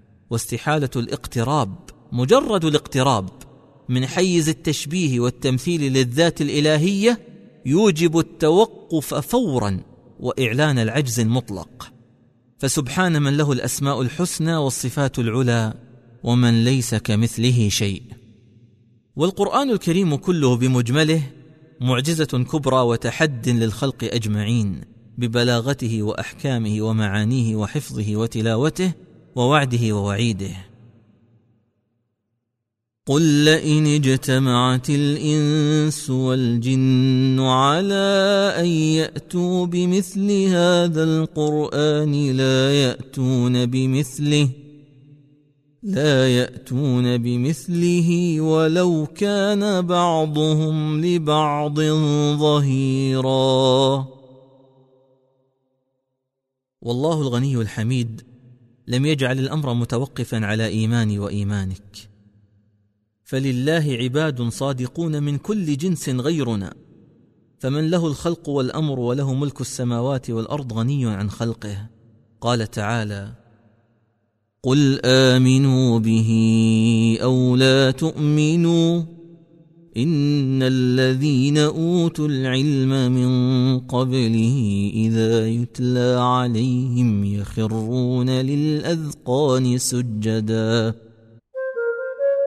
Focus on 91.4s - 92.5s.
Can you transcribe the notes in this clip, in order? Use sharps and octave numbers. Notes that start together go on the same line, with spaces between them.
C5
A#4
C5
C#5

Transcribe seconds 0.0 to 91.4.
واستحالة الاقتراب مجرد الاقتراب من حيز التشبيه والتمثيل للذات الإلهية يوجب التوقف فورا وإعلان العجز المطلق. فسبحان من له الأسماء الحسنى والصفات العلى ومن ليس كمثله شيء. والقرآن الكريم كله بمجمله معجزة كبرى وتحد للخلق أجمعين. ببلاغته وأحكامه ومعانيه وحفظه وتلاوته ووعده ووعيده. قل لئن اجتمعت الإنس والجن على أن يأتوا بمثل هذا القرآن لا يأتون بمثله لا يأتون بمثله ولو كان بعضهم لبعض ظهيرا. والله الغني الحميد لم يجعل الأمر متوقفا على ايماني وإيمانك. فلله عباد صادقون من كل جنس غيرنا فمن له الخلق والأمر وله ملك السماوات والأرض غني عن خلقه. قال تعالى قل آمنوا به أو لا تؤمنوا إن الذين أوتوا العلم من قبله إذا يتلى عليهم يخرون للأذقان سجدا.